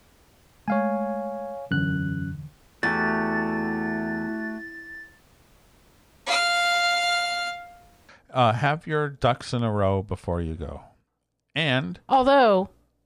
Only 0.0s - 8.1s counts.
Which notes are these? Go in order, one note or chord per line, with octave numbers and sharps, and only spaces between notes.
G#3 A3 C#5 F5 G#5
E1 F#2 D3 E3 F#6
E2 A3 F#4 G4 A6
F5 F6